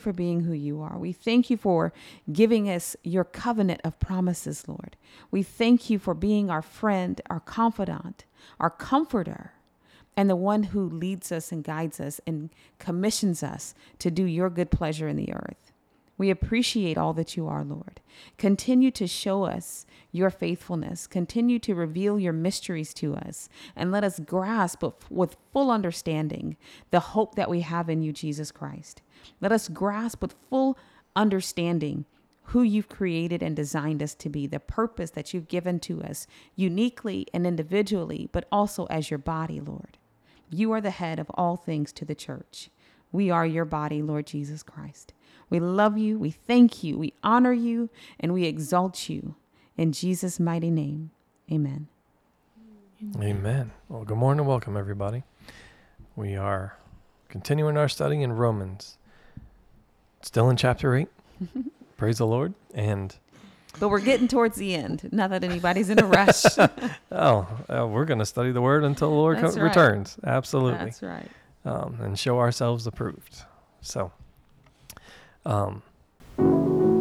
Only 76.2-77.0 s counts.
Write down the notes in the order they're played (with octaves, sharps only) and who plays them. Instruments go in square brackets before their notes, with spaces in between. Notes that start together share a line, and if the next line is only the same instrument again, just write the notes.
[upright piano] F#1 F#2 E3 F#4
E4
F#4
A2 E3 F#4